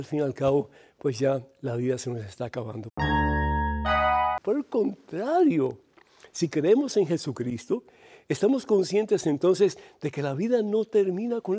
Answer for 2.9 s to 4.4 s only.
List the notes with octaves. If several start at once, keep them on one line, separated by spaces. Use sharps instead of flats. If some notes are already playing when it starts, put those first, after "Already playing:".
D2 A#5 G#6
D#5 F#5 G#5 B5 D#6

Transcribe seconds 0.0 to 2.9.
fin y al cabo, pues ya la vida se nos está acabando.